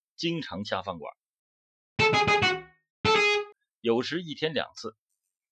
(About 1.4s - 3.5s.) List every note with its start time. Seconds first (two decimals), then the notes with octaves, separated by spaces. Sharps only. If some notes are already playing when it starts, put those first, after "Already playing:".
2.00 A4
2.14 G#4
2.28 G#4
2.42 F#4
3.06 A4
3.16 G#4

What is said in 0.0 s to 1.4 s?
经常下饭馆，